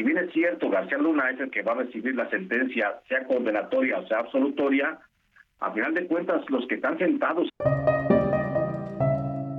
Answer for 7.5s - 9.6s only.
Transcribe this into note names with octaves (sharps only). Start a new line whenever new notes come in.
D5
C#3 D#5
D#5
G3 D5
D#5
E3 D#5
C#3 E5